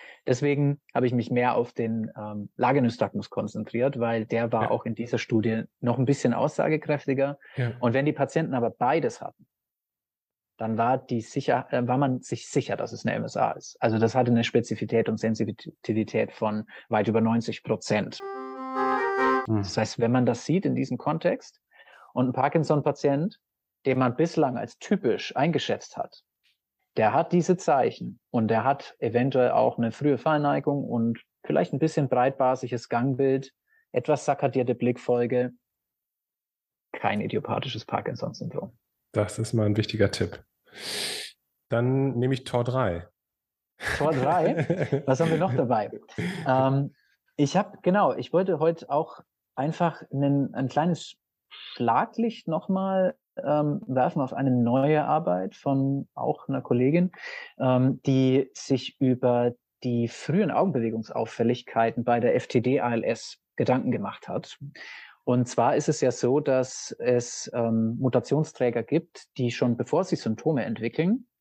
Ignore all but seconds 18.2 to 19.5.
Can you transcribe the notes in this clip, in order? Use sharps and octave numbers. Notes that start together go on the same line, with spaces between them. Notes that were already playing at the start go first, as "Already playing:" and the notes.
Already playing: G4
C4
C4
G4 G#4
G#4
G4 A#4
C4 A#4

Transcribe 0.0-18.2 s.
Deswegen habe ich mich mehr auf den ähm, Lagenystagmus konzentriert, weil der war ja. auch in dieser Studie noch ein bisschen aussagekräftiger. Ja. Und wenn die Patienten aber beides hatten, dann war die sicher, äh, war man sich sicher, dass es eine MSA ist. Also das hatte eine Spezifität und Sensitivität von weit über 90 Prozent.